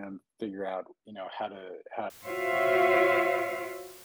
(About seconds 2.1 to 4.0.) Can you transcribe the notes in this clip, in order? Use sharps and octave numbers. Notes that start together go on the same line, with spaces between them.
F4 F#4 C5 C#5 E5 F5